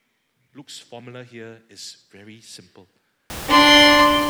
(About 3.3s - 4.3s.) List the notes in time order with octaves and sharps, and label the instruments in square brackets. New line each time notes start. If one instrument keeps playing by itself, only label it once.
[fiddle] D4 C6